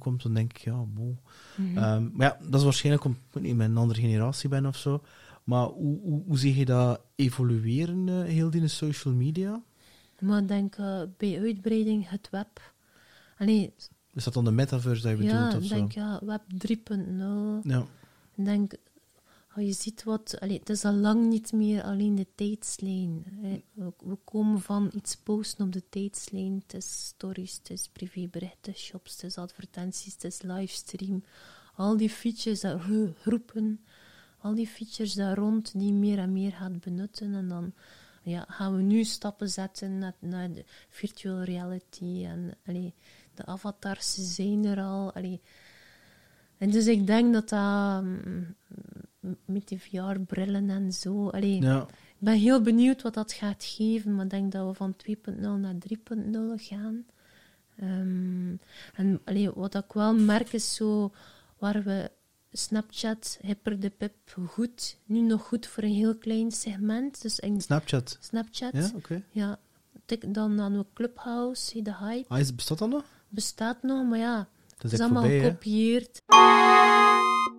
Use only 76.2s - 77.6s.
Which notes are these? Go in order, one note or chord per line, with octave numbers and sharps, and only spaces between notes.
A#3 F#4 G#4 A5 C6 C#6 D#6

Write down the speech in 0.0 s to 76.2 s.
komt, dan denk ik ja, bo. Mhm. Ehm, maar ja, dat is waarschijnlijk omdat ik met een andere generatie ben of zo. Maar hoe, hoe, hoe zie je dat evolueren, eh, heel die social media? Maar denk eh, bij uitbreiding het web. Allee, Is dat dan de metaverse dat je ja, bedoelt zo? denk ja, web 3.0. Ja, Ik denk, als je ziet wat... Allee, het is al lang niet meer alleen de tijdslijn. hè. We, we komen van iets posten op de tijdslijn. Het is stories, het is privéberichten, shops, het is advertenties, het is livestream. Al die features, dat gro- groepen, al die features daar rond die meer en meer gaat benutten. En dan ja, gaan we nu stappen zetten naar, naar de virtual reality. En allee, de avatars zijn er al. Allee, en dus ik denk dat dat mm, met die VR-brillen en zo. Allee, ja. Ik ben heel benieuwd wat dat gaat geven, maar ik denk dat we van 2.0 naar 3.0 gaan. Ehm, en allee, wat ik wel merk is zo waar we Snapchat, hyper de pip, goed, nu nog goed voor een heel klein segment. Dus in Snapchat. Snapchat, Ja, oké. ja, tik dan aan we Clubhouse, de hype, Ah, is, bestaat dat nog? bestaat nog, maar ja, Dat het is allemaal voorbij, gekopieerd